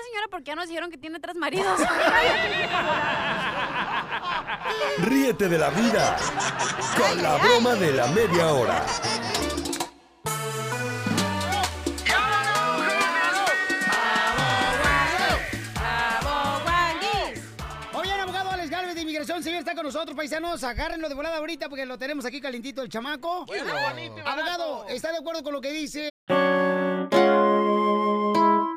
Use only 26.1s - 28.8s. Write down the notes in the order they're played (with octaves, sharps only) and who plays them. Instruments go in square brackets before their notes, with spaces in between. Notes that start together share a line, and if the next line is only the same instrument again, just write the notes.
[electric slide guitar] F#3 C#4 D4 [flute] C#5
[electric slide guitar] G#3 [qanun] C#4 F4 F#5 [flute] C6
[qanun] E4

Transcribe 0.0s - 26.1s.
señora? Porque ya nos dijeron que tiene tres maridos. Ríete de la vida con la broma de la media hora. Señor, está con nosotros, paisanos. Agárrenlo de volada ahorita porque lo tenemos aquí calentito el chamaco. Bueno. Abogado, ¿está de acuerdo con lo que dice